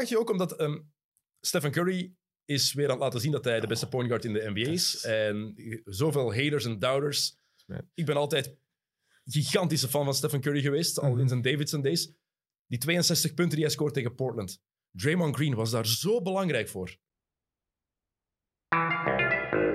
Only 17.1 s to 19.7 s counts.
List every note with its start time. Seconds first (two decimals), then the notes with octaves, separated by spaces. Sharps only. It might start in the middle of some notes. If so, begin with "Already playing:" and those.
18.72 E3
18.91 F5
19.06 C2
19.19 F4
19.31 E5
19.53 G#1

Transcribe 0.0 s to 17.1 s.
het je ook omdat ehm, Stephen Curry is weer aan het laten zien dat hij de beste point guard in de NBA is. En zoveel haters en doubters. Ik ben altijd gigantische fan van Stephen Curry geweest, al Mhm. in zijn Davidson days. Die 62 punten die hij scoort tegen Portland. Draymond Green was daar zo belangrijk voor.